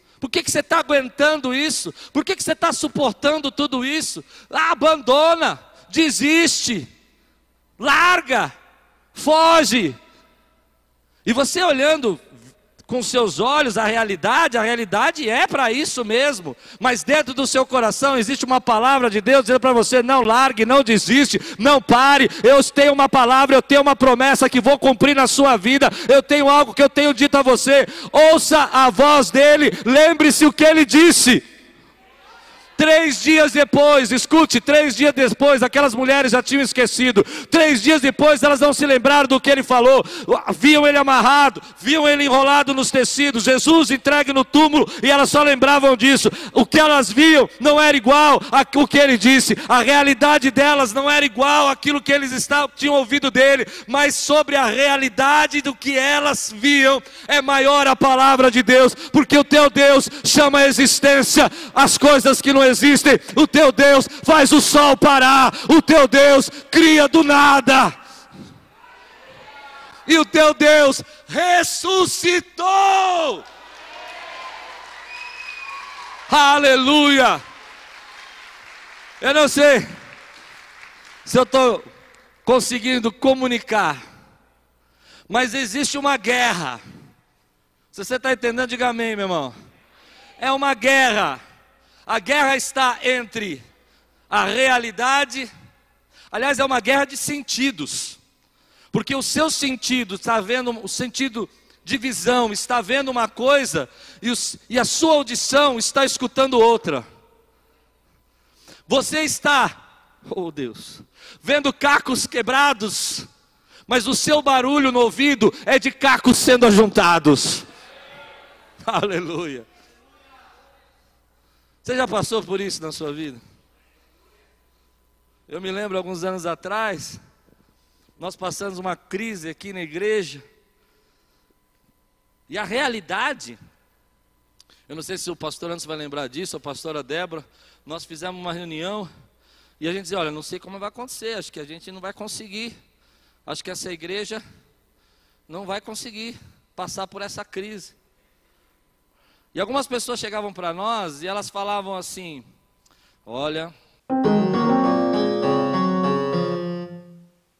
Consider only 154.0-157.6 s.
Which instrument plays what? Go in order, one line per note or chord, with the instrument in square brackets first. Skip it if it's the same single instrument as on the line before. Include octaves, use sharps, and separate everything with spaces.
[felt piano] C4
[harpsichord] D#3 [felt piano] G#3
[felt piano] F#3
[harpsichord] F#3 [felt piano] A#3
[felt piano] A#3
C4
[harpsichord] A#2
G#3
[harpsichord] C#3 [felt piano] C4
[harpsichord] F#3
C#3
F3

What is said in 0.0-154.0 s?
Por que, que você está aguentando isso? Por que, que você está suportando tudo isso? Ah, abandona, desiste, larga, foge. E você olhando com seus olhos a realidade, a realidade é para isso mesmo. Mas dentro do seu coração existe uma palavra de Deus dizendo para você: não largue, não desiste, não pare. Eu tenho uma palavra, eu tenho uma promessa que vou cumprir na sua vida. Eu tenho algo que eu tenho dito a você. Ouça a voz dele, lembre-se o que ele disse. Três dias depois, escute, três dias depois, aquelas mulheres já tinham esquecido. Três dias depois, elas não se lembraram do que ele falou. Viam ele amarrado, viam ele enrolado nos tecidos, Jesus entregue no túmulo, e elas só lembravam disso. O que elas viam não era igual ao que ele disse. A realidade delas não era igual àquilo que eles estavam, tinham ouvido dele, mas sobre a realidade do que elas viam é maior a palavra de Deus, porque o teu Deus chama a existência as coisas que não existem. O teu Deus faz o sol parar. O teu Deus cria do nada. E o teu Deus ressuscitou. Aleluia. Eu não sei se eu estou conseguindo comunicar, mas existe uma guerra. Se você está entendendo, diga amém, meu irmão. É uma guerra a guerra está entre a realidade, aliás, é uma guerra de sentidos, porque o seu sentido está vendo, o sentido de visão está vendo uma coisa e, os, e a sua audição está escutando outra. Você está, oh Deus, vendo cacos quebrados, mas o seu barulho no ouvido é de cacos sendo ajuntados. Aleluia. Você já passou por isso na sua vida? Eu me lembro alguns anos atrás, nós passamos uma crise aqui na igreja. E a realidade, eu não sei se o pastor antes vai lembrar disso, a pastora Débora, nós fizemos uma reunião e a gente dizia, olha, não sei como vai acontecer, acho que a gente não vai conseguir. Acho que essa igreja não vai conseguir passar por essa crise. E algumas pessoas chegavam para nós e elas falavam assim: Olha,